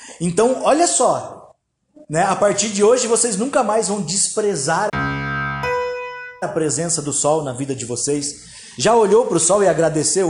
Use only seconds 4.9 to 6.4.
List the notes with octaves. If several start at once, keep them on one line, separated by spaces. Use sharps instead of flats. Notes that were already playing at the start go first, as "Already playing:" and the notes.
C#2
B4